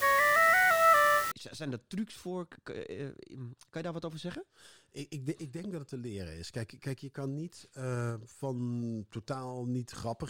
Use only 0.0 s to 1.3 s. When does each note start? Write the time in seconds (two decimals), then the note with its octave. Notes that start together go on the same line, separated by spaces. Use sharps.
0.02 C#5 A#6
0.19 D5 B6
0.36 E5 A#6
0.48 B6
0.53 F#5 A#6
0.71 E5 E6
0.94 D5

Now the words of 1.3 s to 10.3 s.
Zijn er trucs voor? Eh, eh, kan je daar wat over zeggen? Ik, ik, ik denk dat het te leren is. Kijk, kijk je kan niet eh, van totaal niet grappig.